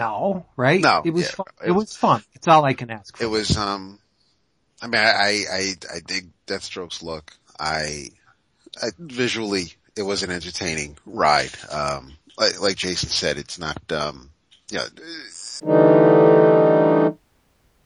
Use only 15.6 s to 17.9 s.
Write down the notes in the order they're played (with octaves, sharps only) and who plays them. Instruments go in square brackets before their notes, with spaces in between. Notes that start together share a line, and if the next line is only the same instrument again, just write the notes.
[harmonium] D3 E3 G3 A3 D#4